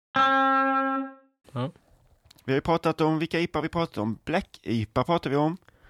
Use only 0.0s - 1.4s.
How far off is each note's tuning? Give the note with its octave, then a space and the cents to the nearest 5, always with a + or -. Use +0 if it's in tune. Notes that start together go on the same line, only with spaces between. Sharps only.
C4 +45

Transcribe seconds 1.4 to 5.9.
Ja. Vi har ju pratat om vilka IPA vi pratat om. Black IPA pratar vi om.